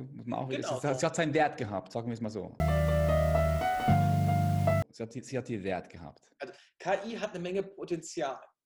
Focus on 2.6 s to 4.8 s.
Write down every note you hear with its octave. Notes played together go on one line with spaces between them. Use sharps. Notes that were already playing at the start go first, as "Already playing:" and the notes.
Already playing: D#2 D#3 F#3 E5 F5
D5
D5
D#5
E5
F#5
F#5
G2 D3 F3 A3 F5
F5
E5